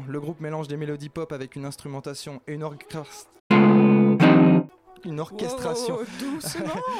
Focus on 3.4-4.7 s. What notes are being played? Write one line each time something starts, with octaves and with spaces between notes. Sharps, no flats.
C#3 G#3 A3 B3 F4
D#3 F3 G3 C4 D4 D#4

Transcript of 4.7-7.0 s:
une orchestration Oh,